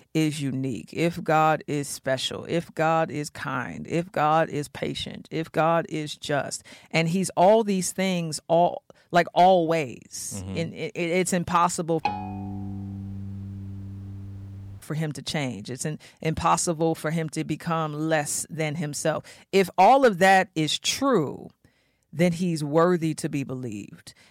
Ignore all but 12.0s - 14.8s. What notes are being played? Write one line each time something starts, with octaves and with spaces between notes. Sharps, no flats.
G2 F#5 G#5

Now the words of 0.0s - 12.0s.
is unique, if God is special, if God is kind, if God is patient, if God is just, and He's all these things all like always, and it, it's impossible